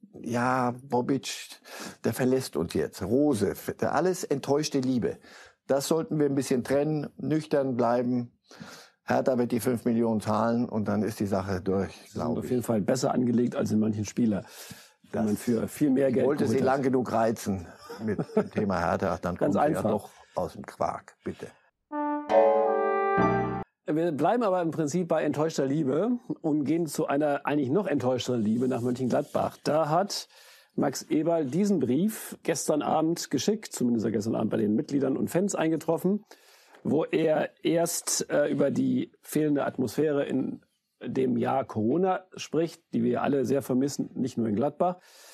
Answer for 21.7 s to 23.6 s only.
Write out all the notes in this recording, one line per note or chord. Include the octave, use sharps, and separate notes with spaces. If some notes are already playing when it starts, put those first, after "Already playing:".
D4
G#3 A3 D#4 C#5 E5 F#5
G4
B1 A3 D6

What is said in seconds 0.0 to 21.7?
ja, Bobic, der verlässt uns jetzt. Rose, alles enttäuschte Liebe. Das sollten wir ein bisschen trennen, nüchtern bleiben. Hertha wird die 5 Millionen zahlen und dann ist die Sache durch, glaube ich. Auf jeden Fall besser angelegt als in manchen Spieler. Wenn man für viel mehr Geld wollte sie lang genug reizen mit dem Thema Hertha, dann Ganz kommt einfach. ja doch aus dem Quark, bitte.